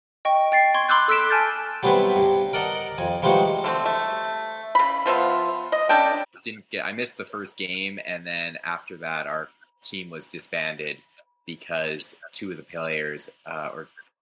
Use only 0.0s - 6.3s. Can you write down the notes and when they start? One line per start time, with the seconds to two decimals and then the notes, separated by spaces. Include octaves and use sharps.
0.25 D#5 G5 C#6
0.52 G5 A6 C7
0.74 C6 C#6 G#6
0.89 B5 C6 D6 E6 F#6 G6
1.08 A4 E6 F#6 B6 D7 E7
1.30 G#5 A5 F6 G6 A6
1.83 F#3 G3 B3 C4 E4 B4
2.16 G2
2.53 A#4 D5 D#5 F#5 A5 A#5
2.98 F2 G#5
3.22 E3 F3 G3 G#3 D#4 F#4
3.64 D3 A3 C4
3.86 A3
4.75 C#3 B5
5.06 F3 B3 F4 E5
5.72 D#5
5.89 C#4 D4 A4 G5